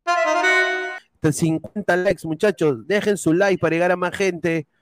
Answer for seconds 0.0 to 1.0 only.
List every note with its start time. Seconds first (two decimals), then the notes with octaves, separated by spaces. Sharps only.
0.08 F4
0.16 E5
0.25 D#4
0.34 F4
0.43 F#4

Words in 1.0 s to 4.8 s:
50 likes, muchachos. Dejen su like para llegar a más gente.